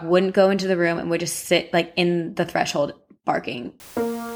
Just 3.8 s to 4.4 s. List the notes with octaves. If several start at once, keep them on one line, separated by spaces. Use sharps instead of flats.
A#3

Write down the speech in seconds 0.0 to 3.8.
wouldn't go into the room and would just sit like in the threshold barking